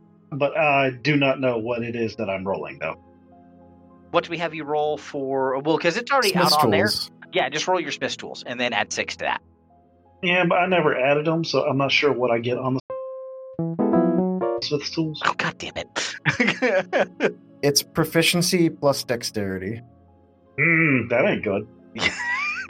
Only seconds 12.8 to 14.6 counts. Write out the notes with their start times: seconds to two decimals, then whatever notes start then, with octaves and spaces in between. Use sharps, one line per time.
12.90 C5
13.59 E3
13.79 G#3 B3 E4 G4 A4
13.92 F3 F#3 B3 E4 F4
14.19 F#3
14.41 F4 A#4 C#5 D5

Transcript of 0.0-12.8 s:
But I do not know what it is that I'm rolling, though. What do we have you roll for? Well, because it's already Smith's out on there. Yeah, just roll your Smith's tools and then add six to that. Yeah, but I never added them, so I'm not sure what I get on the